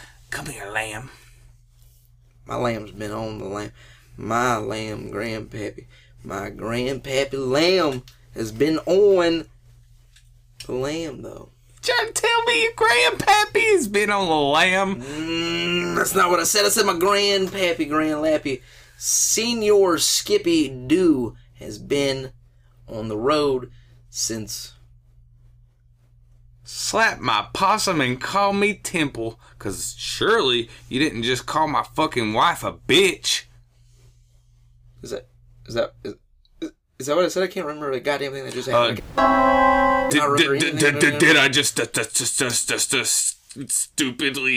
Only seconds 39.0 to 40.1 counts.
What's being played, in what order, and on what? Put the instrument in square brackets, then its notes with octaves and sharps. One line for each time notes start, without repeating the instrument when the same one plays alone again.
[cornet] C4 [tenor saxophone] C#4 [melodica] C5 B5 [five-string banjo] C#5 E5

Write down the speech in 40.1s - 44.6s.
I did, remember did, did, did, did I just, just, just, just, just, just stupidly